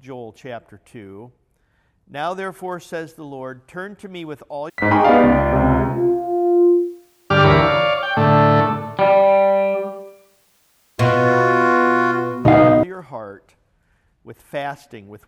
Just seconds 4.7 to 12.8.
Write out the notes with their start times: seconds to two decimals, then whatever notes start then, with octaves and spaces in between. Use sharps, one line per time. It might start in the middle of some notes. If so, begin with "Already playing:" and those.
4.78 G#2 B6
4.91 D#4 G#4 G5 A#5 B5 C#6
5.05 B3 D#4 G4 D5 F5
5.20 C#2 D5
5.52 C#2 C3
5.95 F4
7.30 G2 D3 G4 D6 F6
7.44 D2 E3 A#4 C#5 B5 D6
7.62 C#5 D5 F5
8.03 G5
8.17 A2 D3 A3
8.99 G3
10.99 B2 F4 F#4
12.45 B1 B3 D#4 F5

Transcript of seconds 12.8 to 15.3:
your heart, with fasting, with